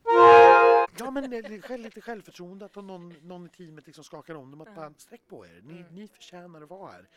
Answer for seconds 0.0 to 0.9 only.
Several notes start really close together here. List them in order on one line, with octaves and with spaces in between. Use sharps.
A#4 F4 C5 G#4 G#5